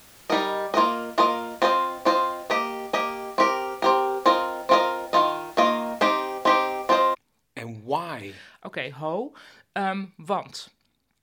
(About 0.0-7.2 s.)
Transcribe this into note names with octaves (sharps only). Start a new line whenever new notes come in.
G3 D#4 A#4 D#5
A#3 F4 A#4 D#5
A#3 F4 A#4 D#5
C4 F4 C5 D#5
C4 F4 C5 D#5
A#3 G4 D#5
A#3 G4 D#5
C4 G4 A#4
C4 G4 A#4
C4 F4 A#4 D#5
C4 F4 A#4 D#5
D#3 A#3 F4 D#5
D#3 A#3 F4 D#5
C4 D#4 G4 C5
C4 D#4 G4 C5
C4 F4 C5 D#5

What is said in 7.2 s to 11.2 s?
En why? Oké, ho. Ehm, want.